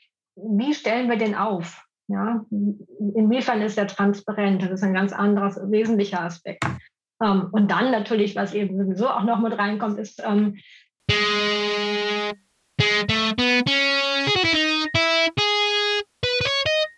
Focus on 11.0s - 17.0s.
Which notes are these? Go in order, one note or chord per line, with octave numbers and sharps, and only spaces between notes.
G#3
G#3
A3
B3
C#4
G#4
F#4
E4
D#4
E4
G#4
B4
B4
C#5
D#5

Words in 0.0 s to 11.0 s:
wie stellen wir den auf? Ja, inwiefern ist er transparent? Das ist ein ganz anderer, wesentlicher Aspekt. Ähm, und dann natürlich, was eben sowieso auch noch mit reinkommt, ist ähm,